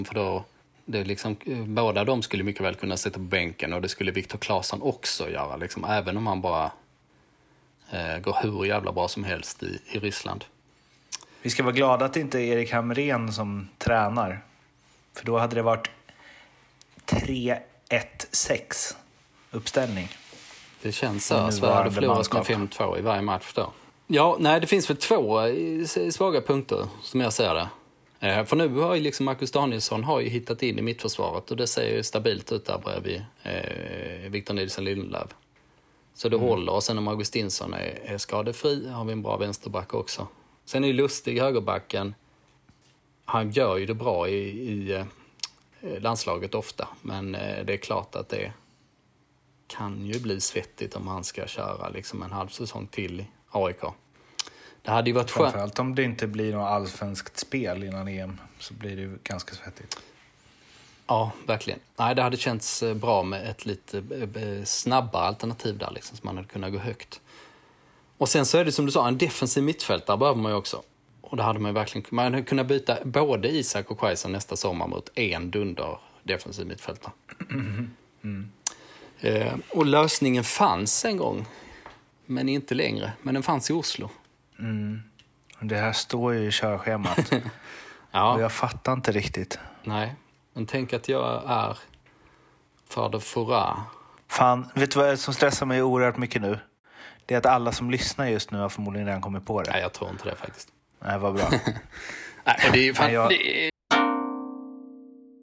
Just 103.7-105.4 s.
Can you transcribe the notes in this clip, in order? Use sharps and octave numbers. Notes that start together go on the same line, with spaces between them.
A#3 C4 D4 A#4 D5 F#5